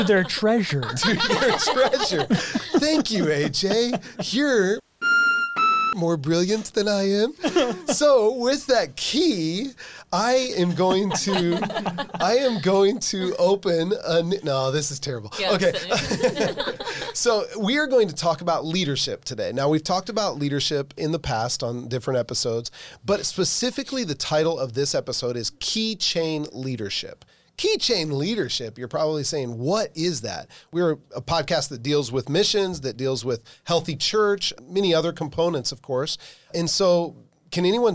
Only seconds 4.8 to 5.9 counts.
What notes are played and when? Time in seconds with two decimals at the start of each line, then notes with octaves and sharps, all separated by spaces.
5.02 F6
5.56 E6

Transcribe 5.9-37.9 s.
more brilliant than I am. So, with that key, I am going to, I am going to open a. n- No, this is terrible. Yeah, okay, so we are going to talk about leadership today. Now, we've talked about leadership in the past on different episodes, but specifically, the title of this episode is Key Chain Leadership. Keychain leadership, you're probably saying, what is that? We're a podcast that deals with missions, that deals with healthy church, many other components, of course. And so, can anyone